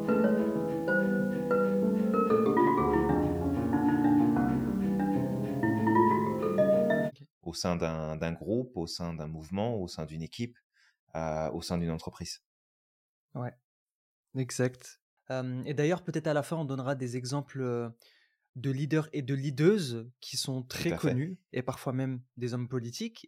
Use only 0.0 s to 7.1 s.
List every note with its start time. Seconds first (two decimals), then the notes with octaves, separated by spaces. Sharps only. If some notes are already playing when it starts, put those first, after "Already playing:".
Already playing: E3 G#3
0.08 A3 B4
0.24 G#3 C#5
0.39 E4
0.56 E3
0.72 E3
0.87 G3 C5
1.03 B3
1.19 E3
1.35 E3
1.51 G3 B4
1.67 G3
1.82 A3
1.98 C4
2.14 A3 A#4
2.30 A#2 A4
2.46 D3 G4
2.57 F4
2.62 D3
2.67 F#4
2.77 D2 G#4
2.93 F3 E4
3.09 F2 D4
3.25 C#3
3.41 C#4
3.56 A#2
3.73 D3 D#4
3.88 D3 D#4
4.04 A#2 D4
4.20 A#2
4.36 C2 C#4
4.52 C2
4.67 G3
4.84 E3
4.99 E3 D4
5.15 C3
5.31 G#3
5.47 C#3
5.63 A2 E4
5.79 A3
5.87 E4
5.95 G#3 F4
6.10 D#3 F#4
6.26 C4 G4
6.42 G3 A4
6.58 C#3 D#5
6.74 A#3
6.89 D#3 E5